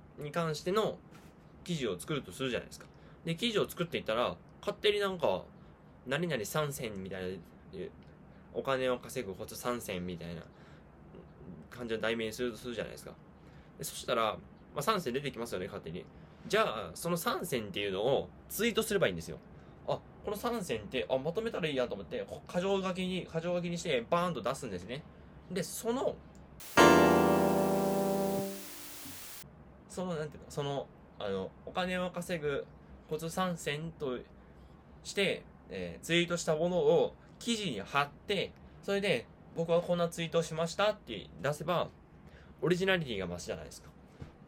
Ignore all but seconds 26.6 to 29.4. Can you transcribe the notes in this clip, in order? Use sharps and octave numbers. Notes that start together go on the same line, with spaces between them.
E2 G3 A#3 D4 F4 A4